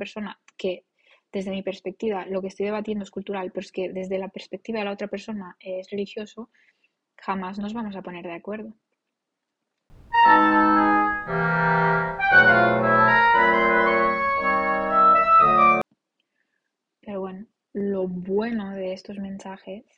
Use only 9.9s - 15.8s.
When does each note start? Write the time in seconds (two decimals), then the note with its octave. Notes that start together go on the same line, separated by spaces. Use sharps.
10.13 A#5
10.23 B2 G#3 C4 D#4 A4 A5
10.49 A4 A5
10.75 G#4 G#5
11.26 C3 E3 G3 A#3
12.19 G5
12.30 E2 B2 F#3 A3 C4 F#4 F#5
12.47 F4 F5
12.81 E4 E5
12.96 A5
13.07 A#4 A#5
13.33 A#2 F#3 A3 C4 B4 B5
13.50 C5 C6
13.67 B4 B5
13.77 C6
13.85 C#5 C#6
14.36 D#3 G3 C4
14.88 E5 E6
15.14 E5 E6
15.39 F2 D3 F#3 A3 D#5 D#6
15.57 D5 D6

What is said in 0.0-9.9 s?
persona que desde mi perspectiva lo que estoy debatiendo es cultural, pero es que desde la perspectiva de la otra persona es religioso, jamás nos vamos a poner de acuerdo.